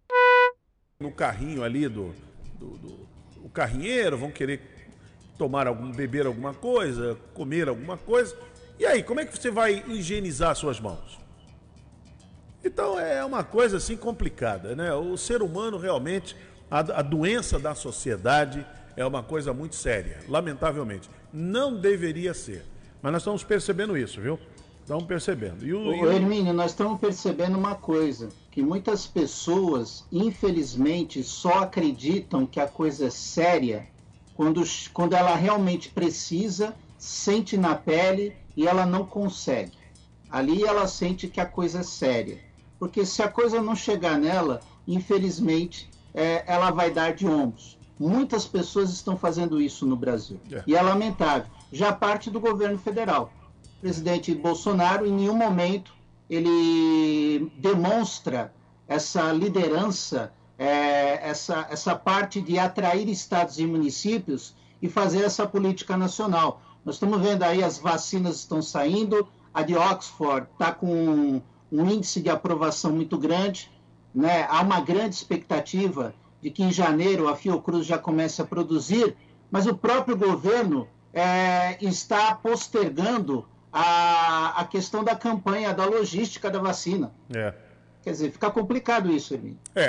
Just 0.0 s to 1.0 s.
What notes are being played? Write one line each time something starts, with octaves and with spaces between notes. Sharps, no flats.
B4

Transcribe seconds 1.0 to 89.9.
no carrinho ali do, do, do o carrinheiro, vão querer tomar algum, beber alguma coisa, comer alguma coisa. E aí, como é que você vai higienizar suas mãos? Então é uma coisa assim complicada, né? O ser humano realmente, a, a doença da sociedade é uma coisa muito séria, lamentavelmente. Não deveria ser. Mas nós estamos percebendo isso, viu? Estamos percebendo. E o, Ô, Hermínio, nós estamos percebendo uma coisa, que muitas pessoas, infelizmente, só acreditam que a coisa é séria quando, quando ela realmente precisa, sente na pele e ela não consegue. Ali ela sente que a coisa é séria. Porque se a coisa não chegar nela, infelizmente, é, ela vai dar de ombros. Muitas pessoas estão fazendo isso no Brasil. É. E é lamentável. Já parte do governo federal presidente Bolsonaro, em nenhum momento ele demonstra essa liderança, é, essa, essa parte de atrair estados e municípios e fazer essa política nacional. Nós estamos vendo aí as vacinas estão saindo, A de Oxford está com um índice de aprovação muito grande. Né? Há uma grande expectativa de que em janeiro a Fiocruz já comece a produzir, mas o próprio governo é, está postergando a, a questão da campanha, da logística da vacina. É. Quer dizer, fica complicado isso, Hermínio. É,